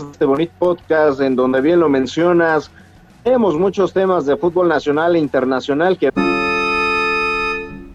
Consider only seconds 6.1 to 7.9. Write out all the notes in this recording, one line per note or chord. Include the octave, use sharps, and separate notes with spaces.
G3 C#4 F4 A4 D#6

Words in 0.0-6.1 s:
de este bonito podcast en donde bien lo mencionas, tenemos muchos temas de fútbol nacional e internacional que